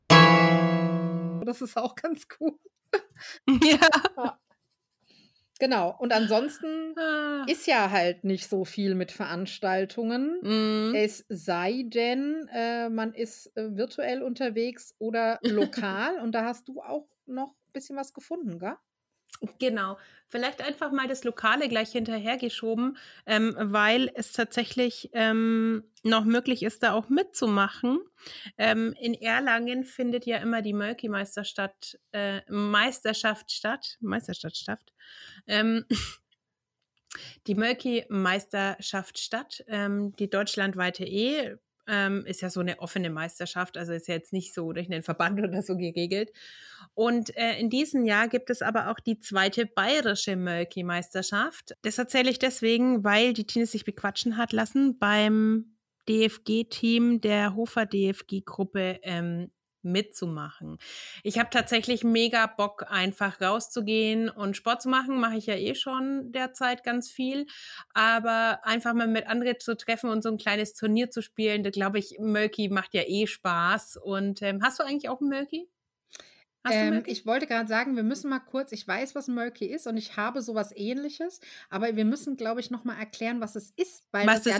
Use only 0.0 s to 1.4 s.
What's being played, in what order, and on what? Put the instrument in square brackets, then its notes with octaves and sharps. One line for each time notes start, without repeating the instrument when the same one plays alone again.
[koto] E3 F3 C#5 E5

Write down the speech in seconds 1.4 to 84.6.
Das ist auch ganz cool. ja. Genau. Und ansonsten Ah. ist ja halt nicht so viel mit Veranstaltungen. Mhm. Es sei denn, äh, man ist äh, virtuell unterwegs oder lokal. und da hast du auch noch ein bisschen was gefunden, gell? Genau. Vielleicht einfach mal das Lokale gleich hinterhergeschoben, ähm, weil es tatsächlich ähm, noch möglich ist, da auch mitzumachen. Ähm, in Erlangen findet ja immer die Mölki-Meisterschaft äh, Meisterschaft statt. Meisterschaft statt. Ähm, die Mölki-Meisterschaft statt, ähm, die deutschlandweite E. Ähm, ist ja so eine offene Meisterschaft, also ist ja jetzt nicht so durch einen Verband oder so geregelt. Und äh, in diesem Jahr gibt es aber auch die zweite bayerische Mölki-Meisterschaft. Das erzähle ich deswegen, weil die Tine sich bequatschen hat lassen beim DFG-Team der Hofer DFG-Gruppe ähm, mitzumachen. Ich habe tatsächlich mega Bock, einfach rauszugehen und Sport zu machen. Mache ich ja eh schon derzeit ganz viel. Aber einfach mal mit anderen zu treffen und so ein kleines Turnier zu spielen, da glaube ich, Mölki macht ja eh Spaß. Und ähm, hast du eigentlich auch einen Mölki? Ähm, ich wollte gerade sagen, wir müssen mal kurz, ich weiß, was Mölki ist und ich habe sowas ähnliches, aber wir müssen, glaube ich, noch mal erklären, was es ist, weil Was das ja